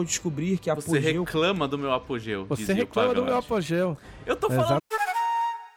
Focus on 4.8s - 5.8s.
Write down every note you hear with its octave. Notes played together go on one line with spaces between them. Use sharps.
A4
G#5
F#5
A#5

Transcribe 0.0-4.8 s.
ao descobrir que Você apogeu. reclama do meu apogeu. Você reclama do meu apogeu. Eu tô falando